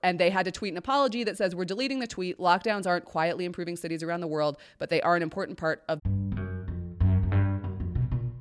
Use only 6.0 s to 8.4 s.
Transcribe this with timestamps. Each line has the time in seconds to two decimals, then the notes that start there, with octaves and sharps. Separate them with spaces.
6.05 G2
6.32 G2
6.37 F#2
6.68 F2
7.00 F#2
7.23 F#2
7.32 G2
7.64 F#2
7.80 F2
7.95 B2
8.12 A#2